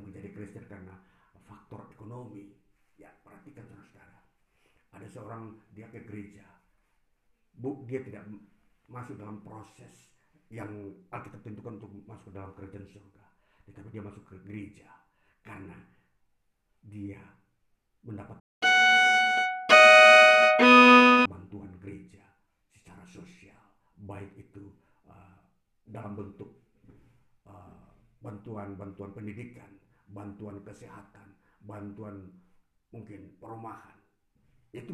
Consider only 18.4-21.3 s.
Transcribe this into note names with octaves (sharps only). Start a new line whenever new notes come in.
F#5
D#5 F#5
B3 D#6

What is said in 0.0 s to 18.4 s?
menjadi Kristen karena faktor ekonomi. Ya, perhatikan saudara. Ada seorang dia ke gereja. Bu, dia tidak masuk dalam proses yang Alkitab tentukan untuk masuk ke dalam kerajaan surga. Tetapi dia masuk ke gereja karena dia mendapat